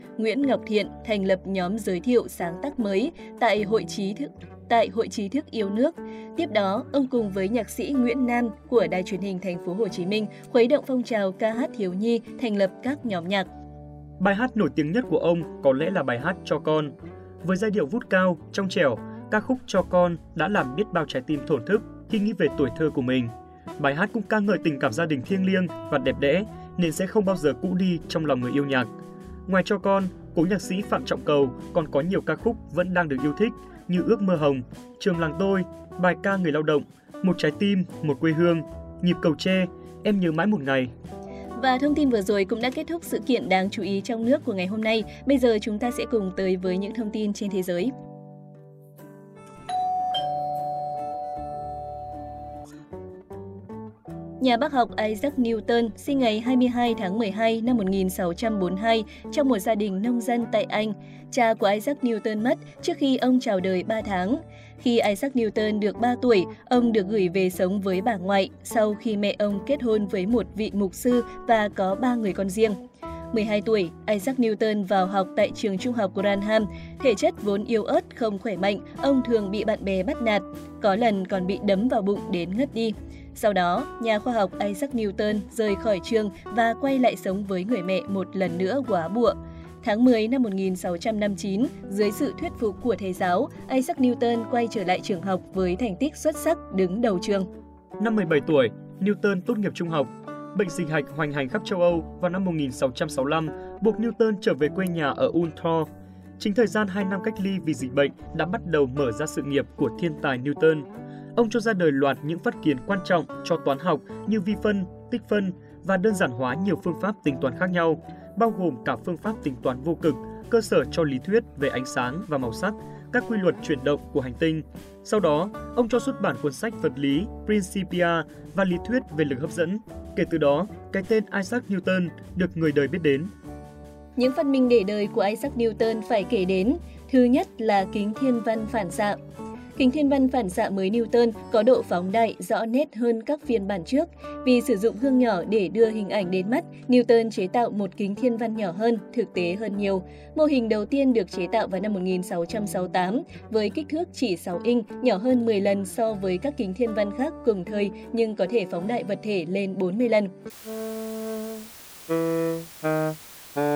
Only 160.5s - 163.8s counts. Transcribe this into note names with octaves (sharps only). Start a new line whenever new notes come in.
A3
E3
D#3
D3